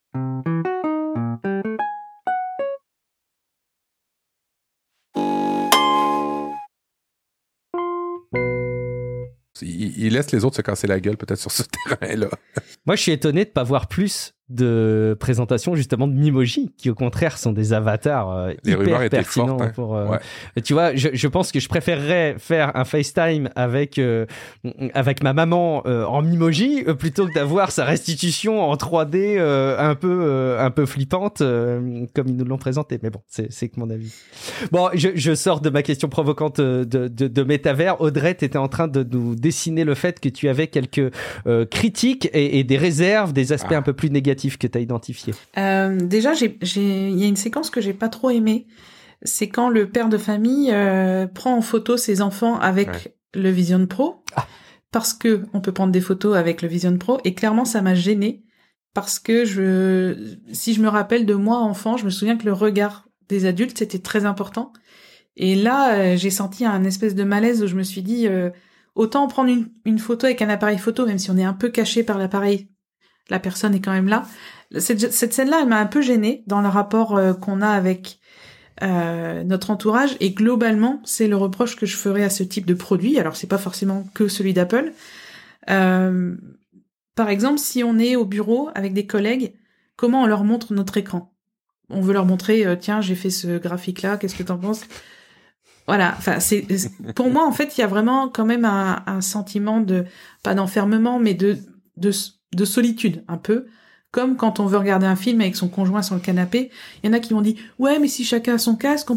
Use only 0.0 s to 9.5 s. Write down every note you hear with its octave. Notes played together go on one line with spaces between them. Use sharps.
C3
E3
F#4
D#4
A#2
G3
A3
G#5
F#5
C#5
G1 G#5
D2 C6
F4 C6
A#1 B2 B4 C7